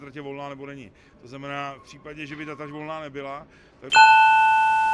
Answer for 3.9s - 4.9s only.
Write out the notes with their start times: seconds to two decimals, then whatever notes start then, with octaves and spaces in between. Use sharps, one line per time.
3.92 A5 F#6 E7 G7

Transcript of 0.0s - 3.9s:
trať je volná nebo není. To znamená, v případě, že by ta trať volná nebyla, tak